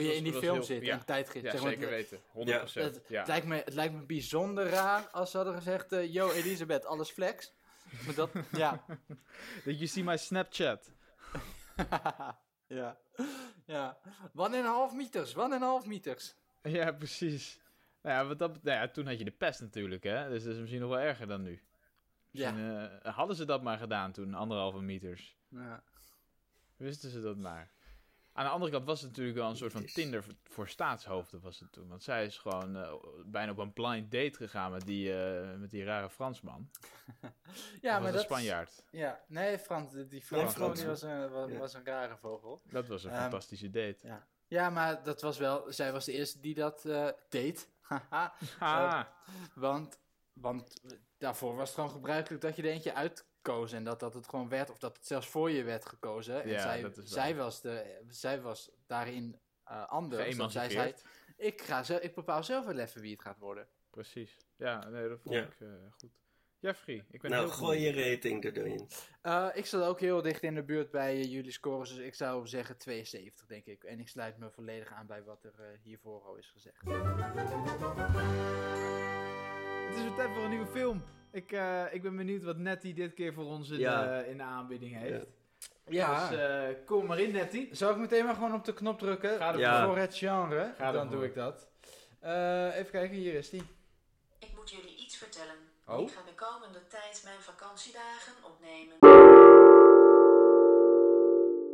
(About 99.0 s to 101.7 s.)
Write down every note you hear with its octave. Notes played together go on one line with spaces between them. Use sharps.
D4 F4 G4 A4 A#4 C#5